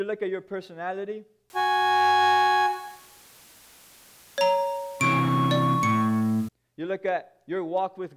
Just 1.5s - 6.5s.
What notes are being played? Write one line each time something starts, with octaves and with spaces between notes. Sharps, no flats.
F#4 G#5
C#5 A#5
C3 E3 C#4 C#6 D7
D5
A2 C#7